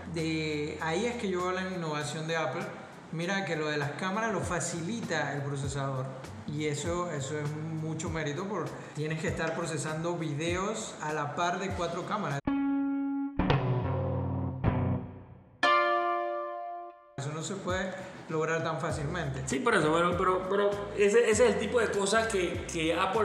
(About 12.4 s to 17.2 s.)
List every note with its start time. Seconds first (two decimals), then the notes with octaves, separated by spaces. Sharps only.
12.47 C#4
13.39 D#1 F#3 C4 D4
13.53 A#2 C#3 F3
13.84 F#2 C3
14.64 F#2 B2 D3
15.63 F4 D5